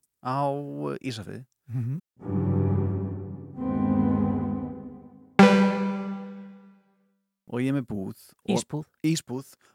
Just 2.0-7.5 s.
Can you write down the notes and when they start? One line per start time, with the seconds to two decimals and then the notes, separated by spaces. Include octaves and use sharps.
2.21 F1 G2 C#3 E3 F#3 G3
3.58 G1 D#2 G#3 B3 C4
5.39 G3 B4